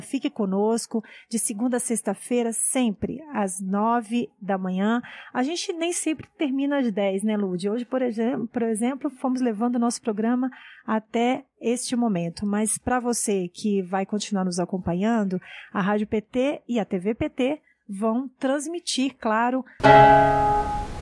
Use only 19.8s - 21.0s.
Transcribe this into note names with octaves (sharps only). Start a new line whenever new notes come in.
C#3 G#3 E5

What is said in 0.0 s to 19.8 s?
Fique conosco de segunda a sexta-feira, sempre às nove da manhã. A gente nem sempre termina às dez, né, Lude? Hoje, por exemplo, por exemplo, fomos levando o nosso programa até este momento. Mas para você que vai continuar nos acompanhando, a Rádio PT e a TV PT vão transmitir, claro,